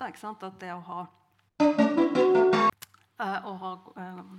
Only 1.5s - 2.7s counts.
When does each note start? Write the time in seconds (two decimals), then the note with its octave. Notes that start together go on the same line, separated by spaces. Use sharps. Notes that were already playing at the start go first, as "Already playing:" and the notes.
1.60 D4
1.78 A3 C#4
1.97 B3 E4
2.15 B3 F#4
2.35 A3
2.53 G#3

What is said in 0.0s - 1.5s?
Da? At det å ha,